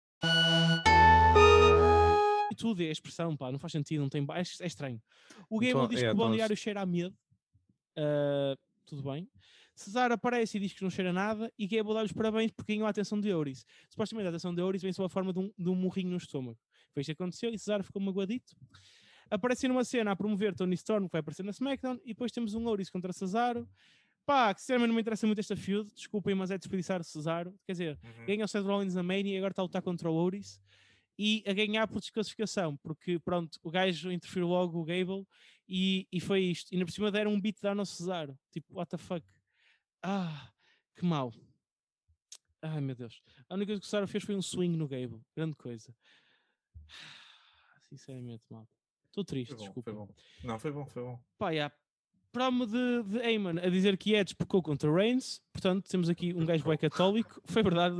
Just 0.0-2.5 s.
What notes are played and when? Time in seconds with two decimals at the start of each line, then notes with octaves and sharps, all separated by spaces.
0.23 E3 F#6
0.86 E2 F#4 A4
1.36 G#4 A#4 D#6
1.79 G#5